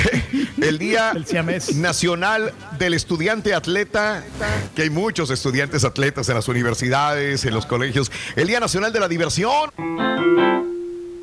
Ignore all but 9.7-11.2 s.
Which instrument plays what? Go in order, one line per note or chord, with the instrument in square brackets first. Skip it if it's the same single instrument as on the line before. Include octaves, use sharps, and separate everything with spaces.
[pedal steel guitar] E3
A3 C4 F4
[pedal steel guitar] E3 [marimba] F4
[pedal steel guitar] G3 C4 E4 A4